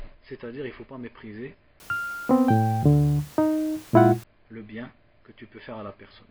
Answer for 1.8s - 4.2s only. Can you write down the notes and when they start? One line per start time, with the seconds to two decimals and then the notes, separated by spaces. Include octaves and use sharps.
1.90 F6
2.29 B3 C4
2.48 A2 G5
2.83 D2 D3
3.38 D#4
3.93 A#2 G#3 E4 F4 F#5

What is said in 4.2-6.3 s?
le bien que tu peux faire à la personne.